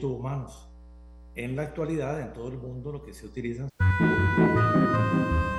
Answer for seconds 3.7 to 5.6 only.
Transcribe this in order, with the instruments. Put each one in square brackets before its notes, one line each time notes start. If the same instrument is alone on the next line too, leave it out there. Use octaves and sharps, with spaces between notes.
[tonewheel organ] F#2 [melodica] B4
[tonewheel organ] E3 A3 D#4 F#4
F#2
E3 A3 D#4 F#4
[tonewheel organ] A2 [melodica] D#5
[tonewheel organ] E3 G3 C4 D#4
[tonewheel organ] A2 [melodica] C5
[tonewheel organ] E3 G3 C4 D#4
D#2